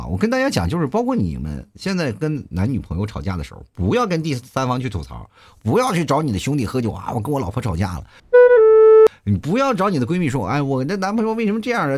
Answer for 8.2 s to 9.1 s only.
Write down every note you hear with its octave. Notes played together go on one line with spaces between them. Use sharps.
B4
B4
A4